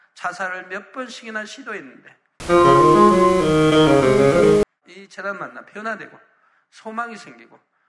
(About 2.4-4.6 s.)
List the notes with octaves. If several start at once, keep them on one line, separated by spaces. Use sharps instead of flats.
F3 F4
C#3
C#3
D#3
G#3
F#3
D#3
D#3 D#4
C#3
C3 G#3
C#3
F3 G#3
D#3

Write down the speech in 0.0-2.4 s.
자살을 몇 번씩이나 시도했는데